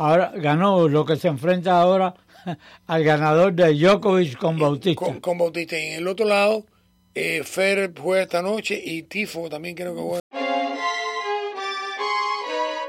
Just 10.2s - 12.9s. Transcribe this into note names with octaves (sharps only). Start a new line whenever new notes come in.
C4 C#4 G#4 F5
A4 F5 C6 B6
G#4
G4 D6 A6
G#4 C6 C#6
D#4 B4 C#5 B5